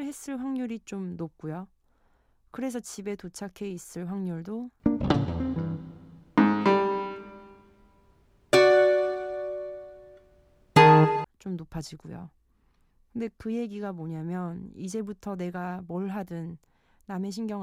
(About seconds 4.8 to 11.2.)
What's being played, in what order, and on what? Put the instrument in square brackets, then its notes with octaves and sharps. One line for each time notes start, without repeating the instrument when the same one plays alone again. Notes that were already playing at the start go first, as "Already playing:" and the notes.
[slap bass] A#3 D4
F1 C2
A2 C#3 F3 A#3
E2
C4
G2 E3
[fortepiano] G#2
G3
[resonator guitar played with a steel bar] F#4 D5
[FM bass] D#3 [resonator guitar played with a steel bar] G#4 A5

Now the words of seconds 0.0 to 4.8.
했을 확률이 좀 높고요. 그래서 집에 도착해 있을 확률도